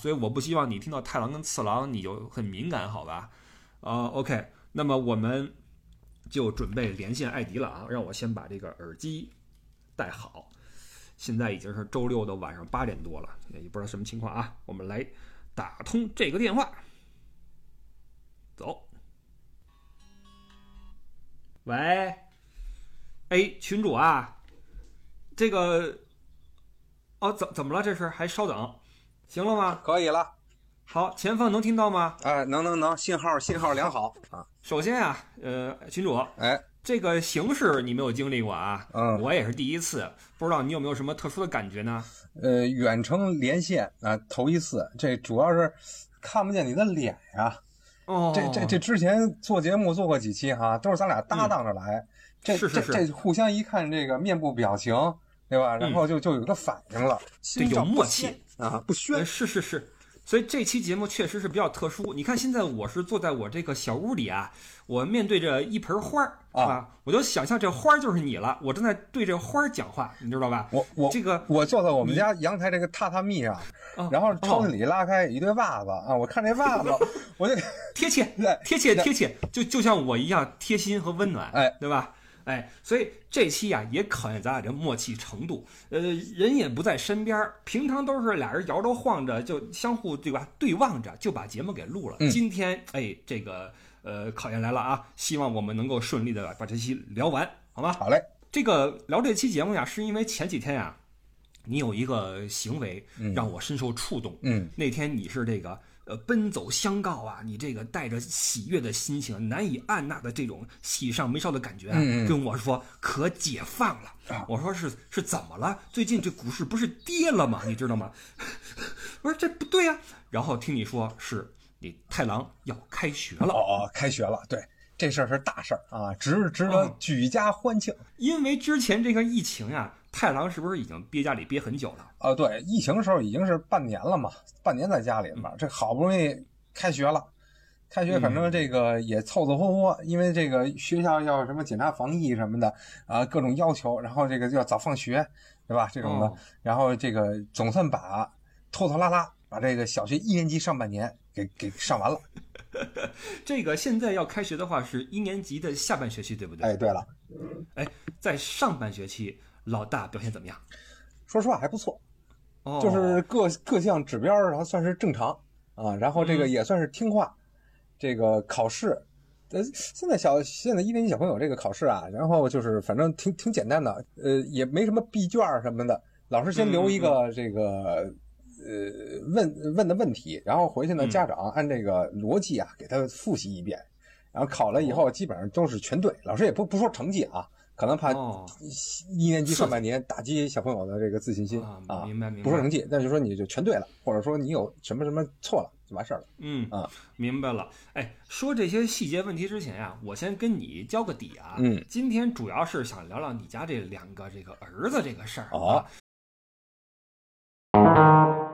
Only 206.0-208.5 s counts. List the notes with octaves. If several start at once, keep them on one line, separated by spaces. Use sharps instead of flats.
G#2
E3
D#3